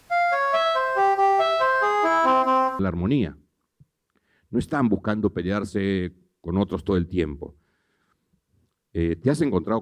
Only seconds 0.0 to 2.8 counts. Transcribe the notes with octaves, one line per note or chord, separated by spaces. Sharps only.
F5
C#5
E5
C5
G4
G4
E5
C5
G#4
E4
C4
C4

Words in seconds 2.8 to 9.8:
la armonía. No están buscando pelearse con otros todo el tiempo. Eh, ¿Te has encontrado